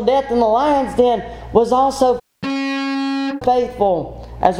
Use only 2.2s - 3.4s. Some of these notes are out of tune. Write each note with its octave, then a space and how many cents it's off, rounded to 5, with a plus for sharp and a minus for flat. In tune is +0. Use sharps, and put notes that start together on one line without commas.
C#4 -25